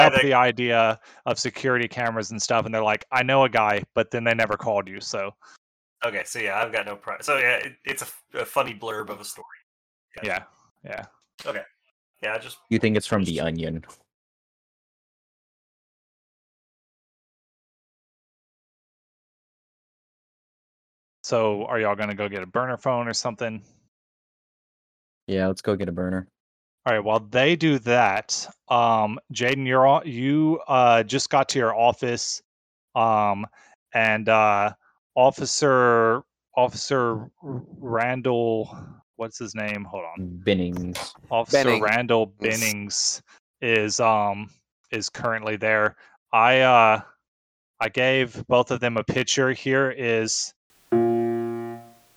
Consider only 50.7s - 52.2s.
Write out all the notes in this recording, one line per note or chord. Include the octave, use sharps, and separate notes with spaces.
A#2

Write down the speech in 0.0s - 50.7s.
up that- the idea of security cameras and stuff, and they're like, "I know a guy," but then they never called you. So Okay, so yeah, I've got no prior. So yeah, it, it's a funny blurb of a story. Gotcha. yeah, yeah. Okay. Yeah, just You think it's from the Onion? So are y'all gonna go get a burner phone or something? Yeah, let's go get a burner. All right. While they do that, um, Jaden, you're all, you uh, just got to your office, um, and uh, Officer Officer Randall, what's his name? Hold on. Binnings. Officer Benning. Randall Yes. Bennings is um is currently there. I uh I gave both of them a picture. Here is